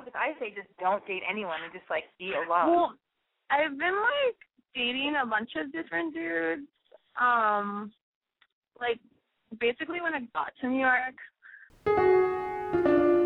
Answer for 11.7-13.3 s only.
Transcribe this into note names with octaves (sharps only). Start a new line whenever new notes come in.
G#4
F#4
F4
D4
F4